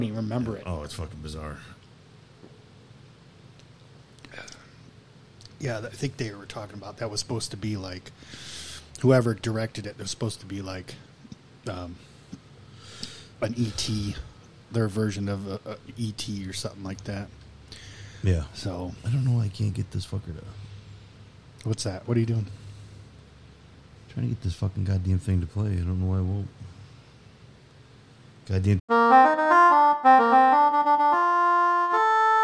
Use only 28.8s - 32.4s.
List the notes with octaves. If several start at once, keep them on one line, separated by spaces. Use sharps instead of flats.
A#3
C4
D#4
D#4
F4
D4
C4
A#3
C4
D4
D4
D4
D4
F4
A4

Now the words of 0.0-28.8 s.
even remember it. oh, it's fucking bizarre. Yeah, I think they were talking about that was supposed to be like whoever directed it was supposed to be like um, an ET, their version of a, a ET or something like that. Yeah. So I don't know why I can't get this fucker to. what's that? What are you doing? Trying to get this fucking goddamn thing to play. I don't know why I won't. Goddamn